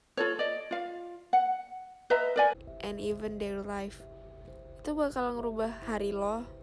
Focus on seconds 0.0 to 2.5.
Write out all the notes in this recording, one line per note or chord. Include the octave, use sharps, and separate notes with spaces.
F4 A4 C#5
D5 D#5
F4 F5
F#5
B4 D#5 E5 A#5
A#4 D5 G#5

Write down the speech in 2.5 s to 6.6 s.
and even their life. Itu bakal ngerubah hari lo